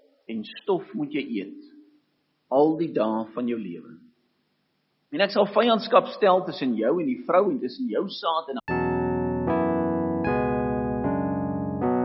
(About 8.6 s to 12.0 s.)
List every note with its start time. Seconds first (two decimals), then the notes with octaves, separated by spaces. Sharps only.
8.68 E2 B2 F#3 C#4 A5
9.46 F#2 E3 B3 E4
10.24 C#2 B2 G#3 B3 G#5
11.03 F#2 C#3 G#3 D4
11.81 B2 F#3 B3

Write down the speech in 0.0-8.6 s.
en stof moet jy eet al die dae van jou lewe." En ek sal vyandskap stel tussen jou en die vrou en tussen jou saad en